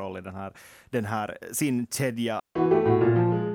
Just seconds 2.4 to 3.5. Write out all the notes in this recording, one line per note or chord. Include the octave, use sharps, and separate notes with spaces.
E3 F#4
A3 G4
A2 F#4
A#2 F4
F3
G#3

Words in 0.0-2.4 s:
roll i den här, den här sin kedja.